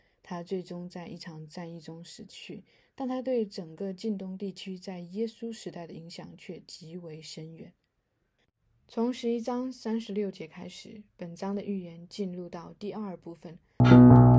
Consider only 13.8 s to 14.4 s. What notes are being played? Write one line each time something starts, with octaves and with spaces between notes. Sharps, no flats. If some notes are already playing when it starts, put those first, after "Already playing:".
Already playing: B1
B2
B1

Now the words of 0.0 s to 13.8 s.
他最终在一场战役中死去，但他对整个近东地区在耶稣时代的影响却极为深远。从十一章三十六节开始，本章的预言进入到第二部分。